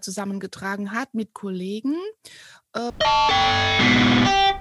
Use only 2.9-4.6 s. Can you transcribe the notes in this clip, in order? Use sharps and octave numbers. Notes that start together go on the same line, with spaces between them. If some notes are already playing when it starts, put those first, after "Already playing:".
D#5 A5
A4 G5
G#2 B2
G4